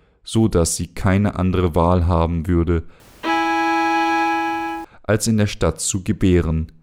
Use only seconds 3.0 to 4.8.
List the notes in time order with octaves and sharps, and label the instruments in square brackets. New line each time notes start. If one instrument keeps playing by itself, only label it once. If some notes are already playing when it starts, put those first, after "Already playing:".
[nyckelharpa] E4 G#5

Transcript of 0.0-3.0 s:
so dass sie keine andere Wahl haben würde,